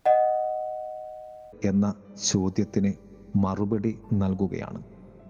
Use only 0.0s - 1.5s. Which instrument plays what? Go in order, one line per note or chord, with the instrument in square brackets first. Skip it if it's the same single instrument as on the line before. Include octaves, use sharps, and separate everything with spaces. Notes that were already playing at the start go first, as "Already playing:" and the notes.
[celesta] D#5 F#5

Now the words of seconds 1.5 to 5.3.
എന്ന ചോദ്യത്തിന് മറുപടി നൽകുകയാണ്.